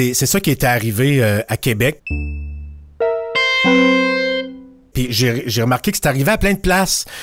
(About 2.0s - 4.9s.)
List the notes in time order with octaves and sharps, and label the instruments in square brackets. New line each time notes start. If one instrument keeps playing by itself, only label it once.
[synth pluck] D2 E7
A#4 E5
[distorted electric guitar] C5
[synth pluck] F#3 C4 B4